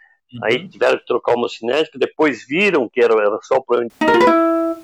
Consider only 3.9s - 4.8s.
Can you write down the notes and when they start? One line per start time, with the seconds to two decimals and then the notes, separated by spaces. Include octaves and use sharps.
4.01 D#4
4.08 A#4
4.14 F4
4.20 B4
4.27 E4